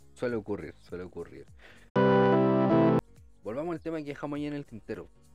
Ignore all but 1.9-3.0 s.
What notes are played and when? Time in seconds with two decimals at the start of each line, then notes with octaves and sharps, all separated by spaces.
1.96 C3 G3 B4
2.32 E4
2.69 C3 E3 A3 E4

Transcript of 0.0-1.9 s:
suele ocurrir, suele ocurrir.